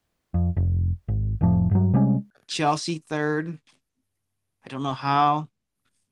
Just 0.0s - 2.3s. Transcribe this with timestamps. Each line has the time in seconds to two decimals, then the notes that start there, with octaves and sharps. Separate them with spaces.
0.34 F2
0.57 F1
1.08 G#1
1.41 F1 F2 A2 F3
1.71 G2 F#3
1.93 C3 G3 G#3 C#4